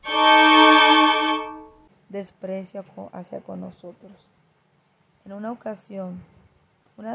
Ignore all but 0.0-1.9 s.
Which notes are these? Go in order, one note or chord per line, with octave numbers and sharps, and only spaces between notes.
D#4 A4 A5 C#6 D6 G6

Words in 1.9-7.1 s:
desprecio hacia con nosotros. En una ocasión una